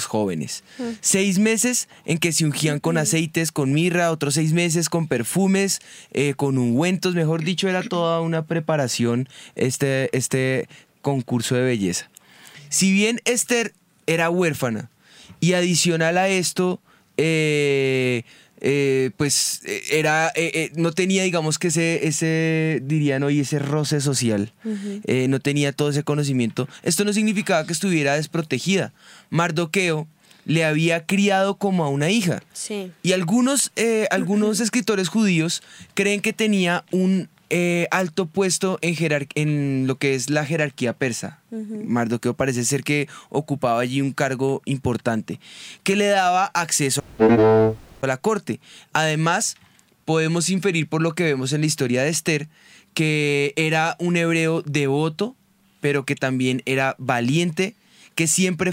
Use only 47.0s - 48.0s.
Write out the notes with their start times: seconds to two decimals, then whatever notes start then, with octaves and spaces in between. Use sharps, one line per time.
47.19 A2
47.28 A#2
47.36 A2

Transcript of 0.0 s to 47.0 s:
jóvenes. Seis meses en que se ungían con aceites, con mirra, otros seis meses con perfumes, eh, con ungüentos, mejor dicho, era toda una preparación este, este concurso de belleza. Si bien Esther era huérfana y adicional a esto, eh, eh, pues eh, era, eh, no tenía, digamos que ese, ese, dirían hoy, ese roce social, no tenía todo ese conocimiento. Esto no significaba que estuviera desprotegida. Mardoqueo le había criado como a una hija. Sí. Y algunos, algunos escritores judíos creen que tenía un eh, alto puesto en, jerar- en lo que es la jerarquía persa. Mardoqueo parece ser que ocupaba allí un cargo importante, que le daba acceso